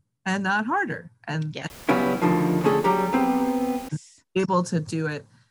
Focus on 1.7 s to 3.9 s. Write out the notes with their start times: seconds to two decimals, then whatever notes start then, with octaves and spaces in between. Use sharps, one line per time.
1.89 C#3 F#3 G3 B3 C#4 E4
2.22 D2 D3 D#3 F3
2.64 D3 A3 C#4 G#4 A4
2.84 F#3 G3 G4 A#5
3.13 B3 C4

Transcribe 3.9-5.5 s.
and able to do it